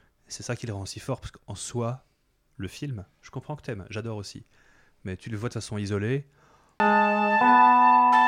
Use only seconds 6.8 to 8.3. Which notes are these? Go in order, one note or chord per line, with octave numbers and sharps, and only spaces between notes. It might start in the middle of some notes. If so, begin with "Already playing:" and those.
Already playing: G#3 A5
B3
A5